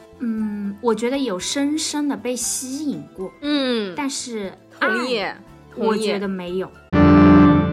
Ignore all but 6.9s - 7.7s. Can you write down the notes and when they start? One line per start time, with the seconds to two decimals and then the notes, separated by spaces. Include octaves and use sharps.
6.93 F2 D3 G3 D4 A4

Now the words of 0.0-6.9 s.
嗯，我觉得有深深的被吸引过。嗯，但是同意，我觉得没有。